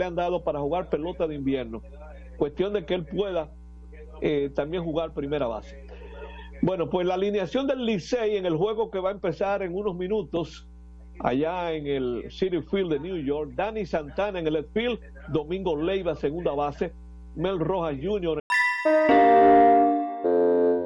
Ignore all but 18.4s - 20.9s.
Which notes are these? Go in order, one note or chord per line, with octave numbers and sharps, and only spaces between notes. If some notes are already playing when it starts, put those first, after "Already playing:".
B5 A6 B6
D#4
A#3 D4 G4
F2